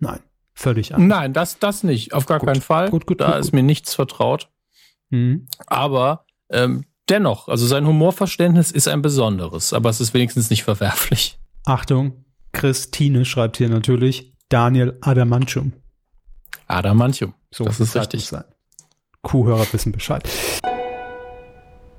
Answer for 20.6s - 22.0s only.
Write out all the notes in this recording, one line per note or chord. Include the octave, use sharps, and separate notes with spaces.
B4 F#5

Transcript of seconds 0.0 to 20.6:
Nein, völlig anders. Nein, das, das nicht. Auf gar gut. keinen Fall. Gut, gut, da gut, ist mir nichts vertraut. Mhm. Aber ähm, dennoch, also sein Humorverständnis ist ein besonderes, aber es ist wenigstens nicht verwerflich. Achtung, Christine schreibt hier natürlich Daniel Adamantium. Adamantium. So, das ist richtig. Sein. Kuhhörer wissen Bescheid.